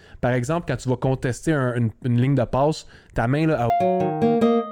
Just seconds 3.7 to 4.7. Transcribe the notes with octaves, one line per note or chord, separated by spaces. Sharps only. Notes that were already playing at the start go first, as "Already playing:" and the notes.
Already playing: F5
F#3
D#3
A#3
A#3 D#5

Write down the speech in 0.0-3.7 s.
Par exemple, quand tu vas contester un- une, une ligne de passe, ta main, là,